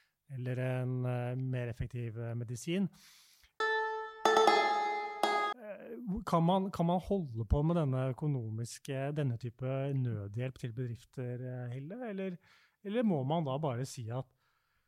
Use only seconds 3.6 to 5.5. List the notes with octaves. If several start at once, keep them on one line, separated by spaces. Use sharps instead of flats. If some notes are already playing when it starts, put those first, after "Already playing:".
Already playing: A4
A4
A4
G#4
G#4